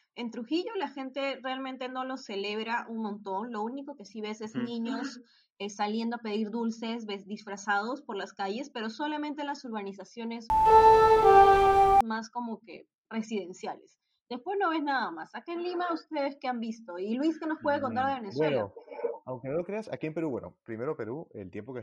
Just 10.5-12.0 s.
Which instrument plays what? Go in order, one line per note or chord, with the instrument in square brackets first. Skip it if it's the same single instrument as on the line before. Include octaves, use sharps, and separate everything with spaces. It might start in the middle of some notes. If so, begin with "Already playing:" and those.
Already playing: [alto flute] A5
[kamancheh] A4
[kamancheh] G4 [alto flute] G5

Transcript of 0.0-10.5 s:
En Trujillo la gente realmente no lo celebra un montón. Lo único que sí ves es niños eh, saliendo a pedir dulces, ves disfrazados por las calles, pero solamente en las urbanizaciones